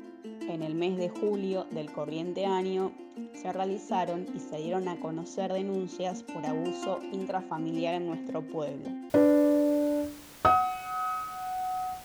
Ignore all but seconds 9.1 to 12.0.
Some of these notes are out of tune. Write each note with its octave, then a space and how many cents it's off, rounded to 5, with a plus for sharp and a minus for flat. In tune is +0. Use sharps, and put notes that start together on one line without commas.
D4 +0 B4 +20
F#5 +0 D#6 +30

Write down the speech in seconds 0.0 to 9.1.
en el mes de julio del corriente año se realizaron y se dieron a conocer denuncias por abuso intrafamiliar en nuestro pueblo.